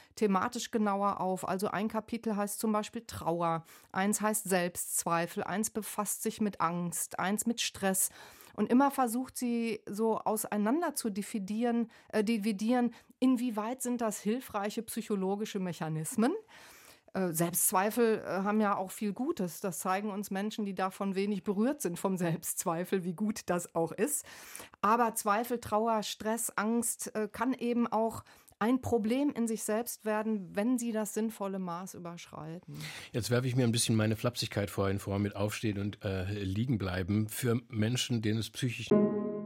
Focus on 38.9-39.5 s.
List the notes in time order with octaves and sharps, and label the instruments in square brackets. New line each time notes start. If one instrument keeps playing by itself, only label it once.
[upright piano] G#3